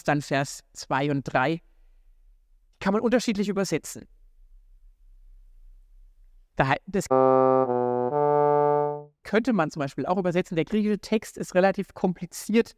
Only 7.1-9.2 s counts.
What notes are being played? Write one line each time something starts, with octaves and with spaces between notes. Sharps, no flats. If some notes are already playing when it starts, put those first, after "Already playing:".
Already playing: C3
B2
D3